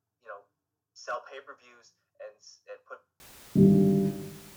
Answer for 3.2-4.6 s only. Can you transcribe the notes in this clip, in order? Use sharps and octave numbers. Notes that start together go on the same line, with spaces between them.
G#1 G2 D3 G3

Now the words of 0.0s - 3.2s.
you know sell pay-per-views and and put